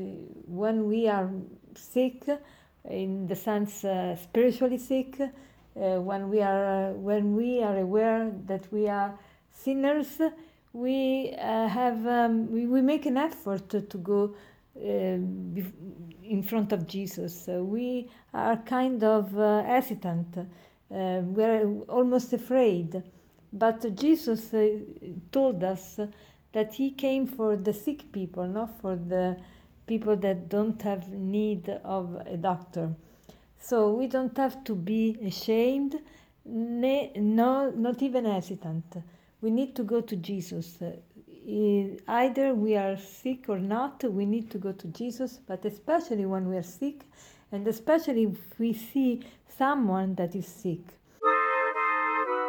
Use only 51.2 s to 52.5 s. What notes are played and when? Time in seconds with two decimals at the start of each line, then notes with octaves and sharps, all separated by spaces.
51.21 D#4 A4 C5 D#6
51.73 D#4 A4 C5
52.25 D#4 F#4 B4 E6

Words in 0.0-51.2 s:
when we are sick, in the sense spiritually sick, when we are when we are aware that we are sinners, we uh, have um, we, we make an effort to, to go uh, in front of Jesus. Uh, we are kind of hesitant uh, we're almost afraid. But Jesus uh, told us that He came for the sick people, not for the people that don't have need of a doctor. So we don't have to be ashamed, ne, no, not even hesitant. We need to go to Jesus. Uh, either we are sick or not, we need to go to Jesus, but especially when we are sick, and especially if we see someone that is sick.